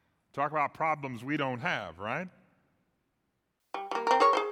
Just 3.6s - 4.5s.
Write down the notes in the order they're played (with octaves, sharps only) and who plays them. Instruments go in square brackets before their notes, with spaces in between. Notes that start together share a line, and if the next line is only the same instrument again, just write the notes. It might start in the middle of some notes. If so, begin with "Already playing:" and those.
[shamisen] G3
G3 A#3
C4 A#4
G#4 A#4 C#5
G#4 A4 C5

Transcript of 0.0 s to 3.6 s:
Talk about problems we don't have, right?